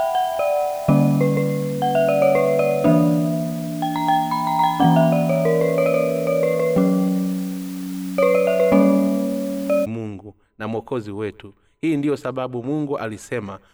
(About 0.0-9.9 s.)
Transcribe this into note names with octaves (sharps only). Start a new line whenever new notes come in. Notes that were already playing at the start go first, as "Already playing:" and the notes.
Already playing: E5 F#5 G5 B5
F#5
D5
D3 G3 A#3 C#4 D5
B4
B4
F#5
E5
D5
C#5
B4
D5
E3 A#3 D4 E5
G5
A#5
G5
B5
A#5
A#5
G5
E3 A#3 C#4 F#5
E5
D5
C#5
A#4
B4
C#5
D5
C#5
C#5
B4
B4
F#3 C#4
C#5
B4
D5
E5
B4
G3 A#3 C#4 C#5
D5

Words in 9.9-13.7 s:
mungu na mwokozi wetu. Hii ndiyo sababu mungu alisema